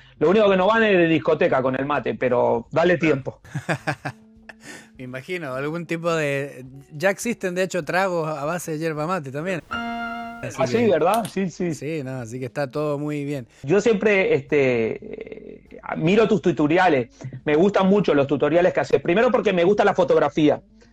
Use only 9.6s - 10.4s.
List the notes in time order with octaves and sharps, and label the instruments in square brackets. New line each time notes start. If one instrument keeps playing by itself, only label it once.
[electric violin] A#3 F5 [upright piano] E6 F6 F7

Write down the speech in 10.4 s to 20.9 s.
Así ah, sí, ¿verdad? Sí, sí. Sí, no, así que está todo muy bien. Yo siempre este, eh, miro tus tutoriales. Me gustan mucho los tutoriales que haces. Primero porque me gusta la fotografía,